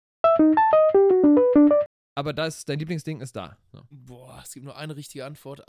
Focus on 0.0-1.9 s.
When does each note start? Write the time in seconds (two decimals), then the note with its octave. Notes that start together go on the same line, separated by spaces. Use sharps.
0.24 E5
0.39 D#4
0.57 A5
0.73 D#5
0.95 G4
1.11 F#4
1.24 D4
1.37 B4
1.56 D4
1.71 D5